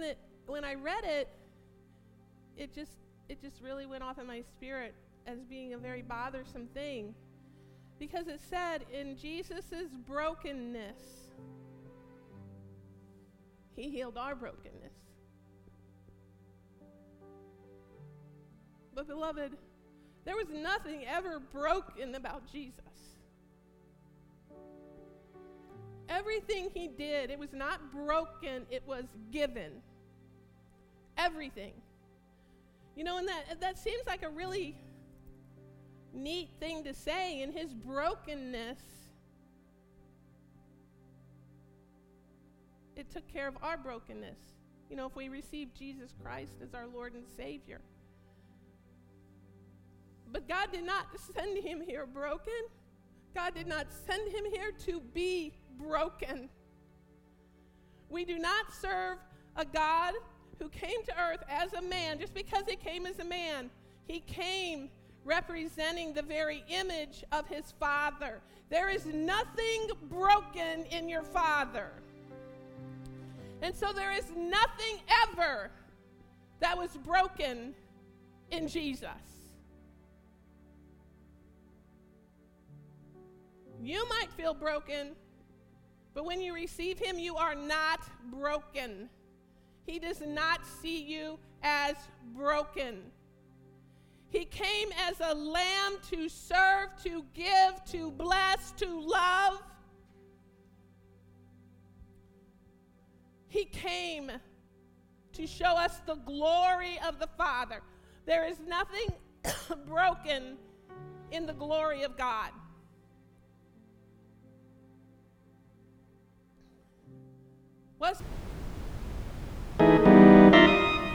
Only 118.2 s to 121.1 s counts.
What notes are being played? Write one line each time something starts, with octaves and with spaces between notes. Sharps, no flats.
E3 A3 D#4 G#4
E3 G3 B3 D#4
D#4 F4 D5 E5 A#5 C6
D#6